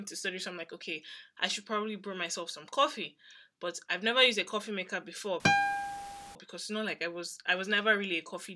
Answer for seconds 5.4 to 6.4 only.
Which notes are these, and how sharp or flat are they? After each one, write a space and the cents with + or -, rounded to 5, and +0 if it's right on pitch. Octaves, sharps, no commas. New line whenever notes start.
G5 +40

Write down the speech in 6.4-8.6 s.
because you know, like I was I was never really a coffee